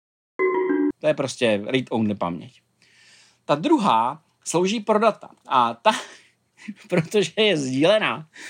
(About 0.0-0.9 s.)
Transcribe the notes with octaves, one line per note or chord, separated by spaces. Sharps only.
F#4
F4
D4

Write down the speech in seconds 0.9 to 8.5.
To je prostě read-only paměť. Ta druhá slouží pro data. A ta, protože je sdílená